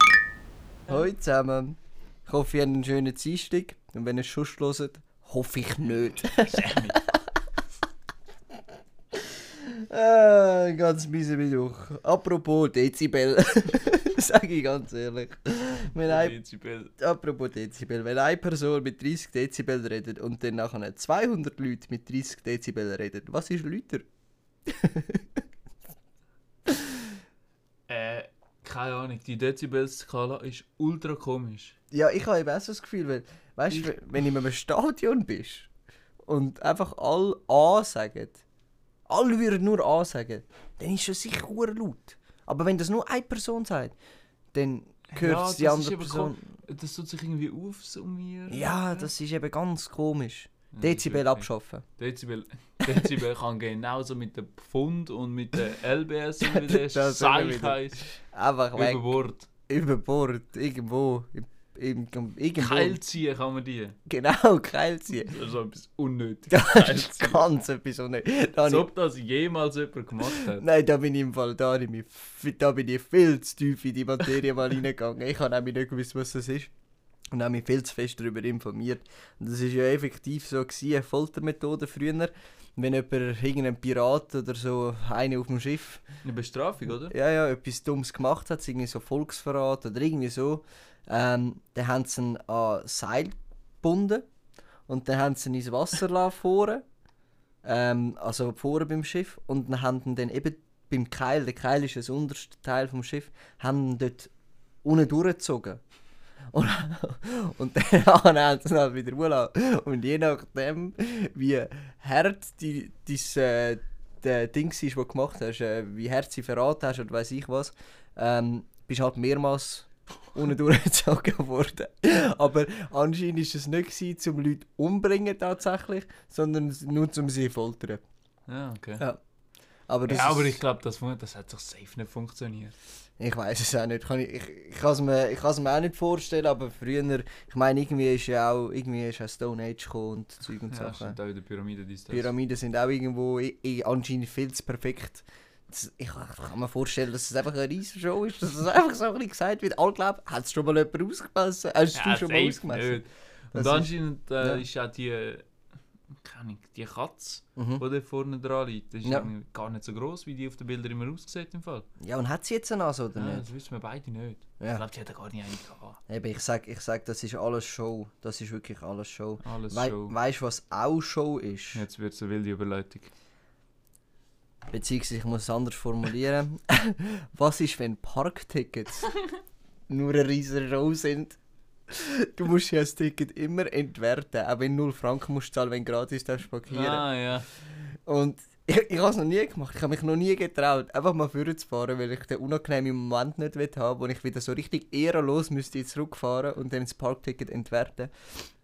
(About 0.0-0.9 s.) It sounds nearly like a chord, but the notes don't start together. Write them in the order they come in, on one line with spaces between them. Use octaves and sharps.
D#6 C#7 D7 A#6 A6